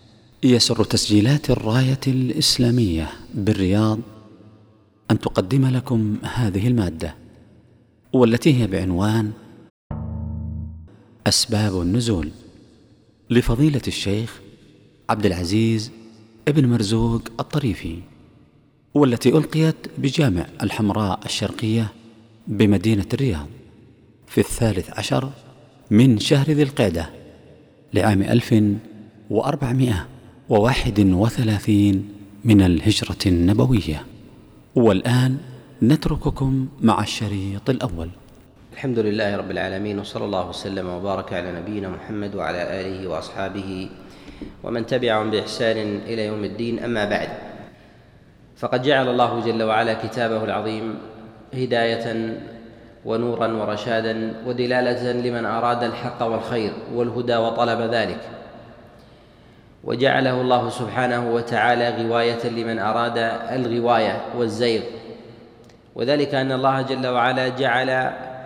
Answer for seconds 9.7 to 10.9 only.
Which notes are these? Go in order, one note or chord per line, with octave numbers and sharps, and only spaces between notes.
E2 A2 D#3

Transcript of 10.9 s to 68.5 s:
أسباب النزول لفضيلة الشيخ عبد العزيز ابن مرزوق الطريفي والتي ألقيت بجامع الحمراء الشرقية بمدينة الرياض. في الثالث عشر من شهر ذي القعدة لعام ألف وأربعمائة وواحد وثلاثين من الهجرة النبوية. والآن نترككم مع الشريط الأول. الحمد لله رب العالمين وصلى الله وسلم وبارك على نبينا محمد وعلى آله وأصحابه ومن تبعهم بإحسان إلى يوم الدين أما بعد. فقد جعل الله جل وعلا كتابه العظيم هداية ونورا ورشادا ودلالة لمن أراد الحق والخير والهدى وطلب ذلك. وجعله الله سبحانه وتعالى غواية لمن أراد الغواية والزيغ. وذلك أن الله جل وعلا جعل